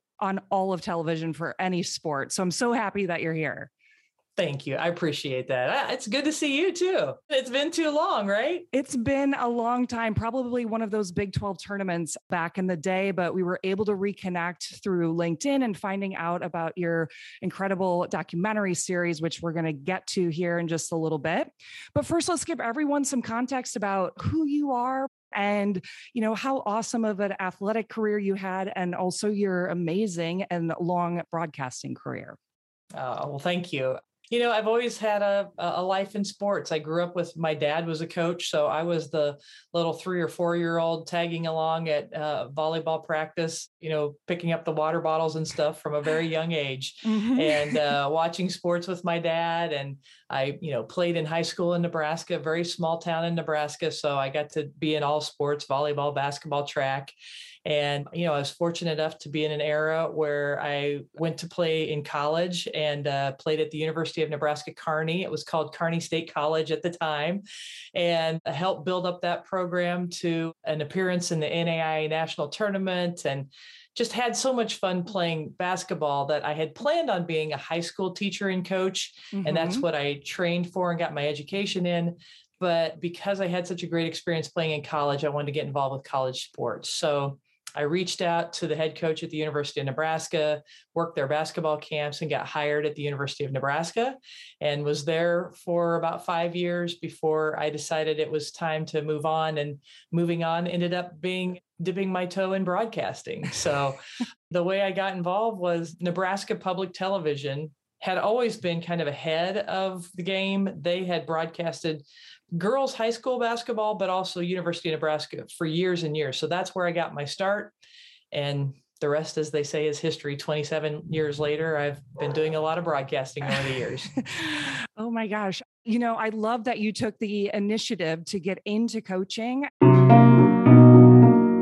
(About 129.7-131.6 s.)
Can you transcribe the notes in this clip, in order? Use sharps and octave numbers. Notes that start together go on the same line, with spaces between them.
C3 F#3
A#3
F#3
B2 D#4
F#3
A#3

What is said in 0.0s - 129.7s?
on all of television for any sport. So I'm so happy that you're here. Thank you. I appreciate that. It's good to see you too. It's been too long, right? It's been a long time, probably one of those Big 12 tournaments back in the day, but we were able to reconnect through LinkedIn and finding out about your incredible documentary series, which we're going to get to here in just a little bit. But first, let's give everyone some context about who you are, and you know how awesome of an athletic career you had and also your amazing and long broadcasting career uh, well thank you you know, I've always had a, a life in sports. I grew up with my dad was a coach, so I was the little three or four year old tagging along at uh, volleyball practice. You know, picking up the water bottles and stuff from a very young age, mm-hmm. and uh, watching sports with my dad. And I, you know, played in high school in Nebraska, very small town in Nebraska, so I got to be in all sports: volleyball, basketball, track. And, you know, I was fortunate enough to be in an era where I went to play in college and uh, played at the University of Nebraska Kearney. It was called Kearney State College at the time, and helped build up that program to an appearance in the NAIA national tournament and just had so much fun playing basketball that I had planned on being a high school teacher and coach. Mm-hmm. And that's mm-hmm. what I trained for and got my education in. But because I had such a great experience playing in college, I wanted to get involved with college sports. So I reached out to the head coach at the University of Nebraska, worked their basketball camps, and got hired at the University of Nebraska and was there for about five years before I decided it was time to move on. And moving on ended up being dipping my toe in broadcasting. So the way I got involved was Nebraska Public Television had always been kind of ahead of the game. They had broadcasted girls high school basketball, but also University of Nebraska for years and years. So that's where I got my start. And the rest, as they say, is history. 27 years later, I've been doing a lot of broadcasting over the years. oh my gosh. You know, I love that you took the initiative to get into coaching.